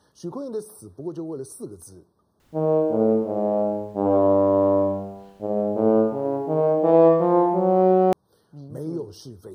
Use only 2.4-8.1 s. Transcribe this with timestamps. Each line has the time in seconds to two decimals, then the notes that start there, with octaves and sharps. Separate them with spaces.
2.54 D#3
2.90 A2
3.26 G#2
3.97 G2
5.41 G#2
5.76 A2
6.12 C#3
6.48 D#3
6.84 E3
7.20 F3
7.55 F#3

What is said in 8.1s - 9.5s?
没有是非。